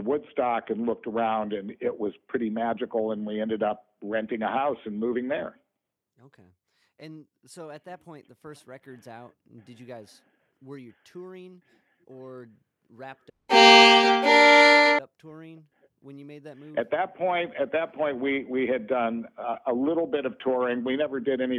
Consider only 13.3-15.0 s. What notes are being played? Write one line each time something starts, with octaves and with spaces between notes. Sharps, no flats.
A#3 G4
D4 A#4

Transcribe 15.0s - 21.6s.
up touring when you made that move? At that point, at that point, we we had done uh, a little bit of touring. We never did any